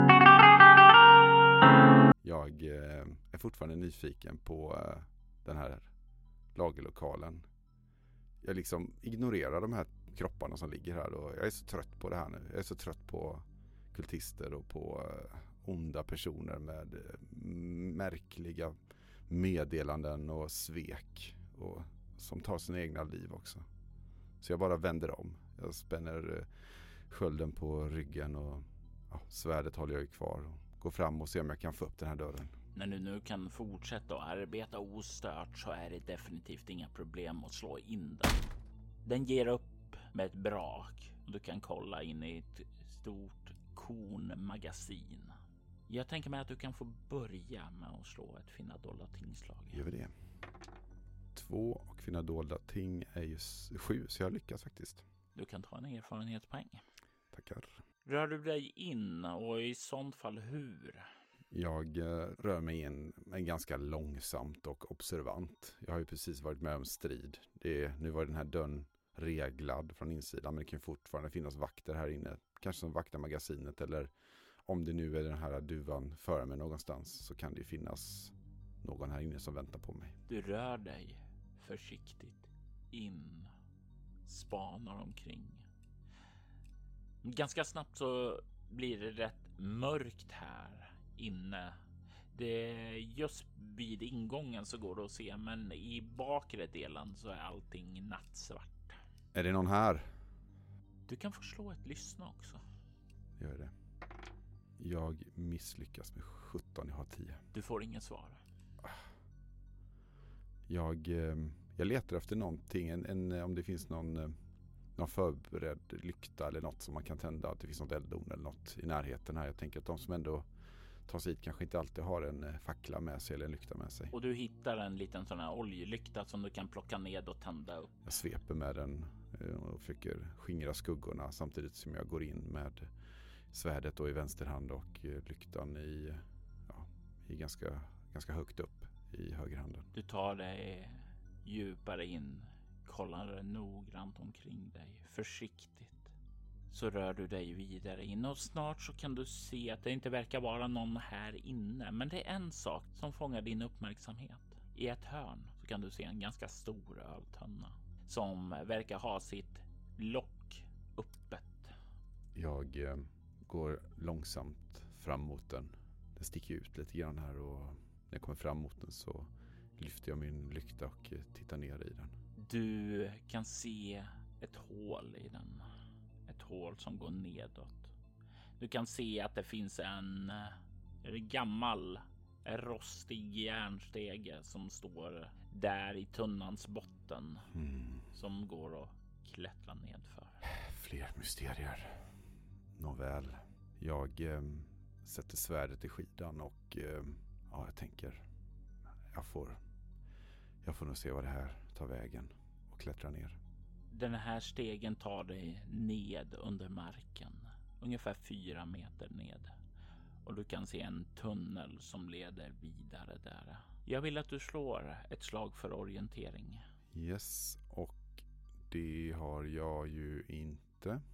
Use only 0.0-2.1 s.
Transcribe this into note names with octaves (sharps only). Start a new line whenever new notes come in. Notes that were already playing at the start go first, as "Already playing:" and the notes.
Already playing: C#3 F#3 B3
F#4
F#4
G4
A4
G#4
G4
G4
A4
A#4
C#3 E3 A3 C4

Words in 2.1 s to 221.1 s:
Jag eh, är fortfarande nyfiken på eh, den här lagerlokalen. Jag liksom ignorerar de här kropparna som ligger här och jag är så trött på det här nu. Jag är så trött på kultister och på eh, onda personer med eh, märkliga meddelanden och svek och som tar sina egna liv också. Så jag bara vänder om. Jag spänner eh, skölden på ryggen och ja, svärdet håller jag ju kvar. Och går fram och ser om jag kan få upp den här dörren. När du nu kan fortsätta att arbeta ostört så är det definitivt inga problem att slå in den. Den ger upp med ett brak och du kan kolla in i ett stort kornmagasin. Jag tänker mig att du kan få börja med att slå ett finna dolda tingslag. Gör vi det. Två och finna dolda ting är ju sju, så jag lyckas faktiskt. Du kan ta en erfarenhetspoäng. Tackar. Rör du dig in och i sånt fall hur? Jag eh, rör mig in men ganska långsamt och observant. Jag har ju precis varit med om strid. Det, nu var den här dörren reglad från insidan men det kan fortfarande finnas vakter här inne. Kanske som vaktar magasinet eller om det nu är den här duvan före mig någonstans så kan det finnas någon här inne som väntar på mig. Du rör dig försiktigt in, spanar omkring. Ganska snabbt så blir det rätt mörkt här inne. Det just vid ingången så går det att se, men i bakre delen så är allting nattsvart. Är det någon här? Du kan få slå ett lyssna också. Gör det. Jag misslyckas med 17, jag har 10. Du får inget svar. Jag, eh, jag letar efter någonting, en, en, om det finns någon, eh, någon förberedd lykta eller något som man kan tända. Att det finns något elddon eller något i närheten här. Jag tänker att de som ändå tar sig hit kanske inte alltid har en eh, fackla med sig eller en lykta med sig. Och du hittar en liten sån här oljelykta som du kan plocka ned och tända upp. Jag sveper med den och försöker skingra skuggorna samtidigt som jag går in med svärdet då i vänster hand och lyktan i, ja, i ganska, ganska högt upp i högerhanden. Du tar dig djupare in, kollar noggrant omkring dig, försiktigt. Så rör du dig vidare in och snart så kan du se att det inte verkar vara någon här inne. Men det är en sak som fångar din uppmärksamhet. I ett hörn så kan du se en ganska stor öltunna som verkar ha sitt lock öppet. Jag eh, går långsamt fram mot den. Den sticker ut lite grann här och när jag kommer fram mot den så lyfter jag min lykta och tittar ner i den. Du kan se ett hål i den. Ett hål som går nedåt. Du kan se att det finns en, gammal rostig järnstege som står där i tunnans botten mm. som går att klättra nedför. Fler mysterier. Nåväl, jag eh, sätter svärdet i skidan och eh, ja, jag tänker jag får, jag får nog se vad det här tar vägen och klättra ner. Den här stegen tar dig ned under marken, ungefär fyra meter ned. Och du kan se en tunnel som leder vidare där. Jag vill att du slår ett slag för orientering. Yes, och det har jag ju inte.